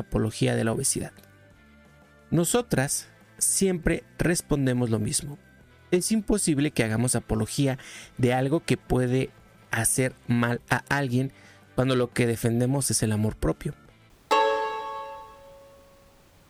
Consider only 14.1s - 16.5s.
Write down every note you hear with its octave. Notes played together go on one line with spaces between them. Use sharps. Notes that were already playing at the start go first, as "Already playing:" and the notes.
A4 C#5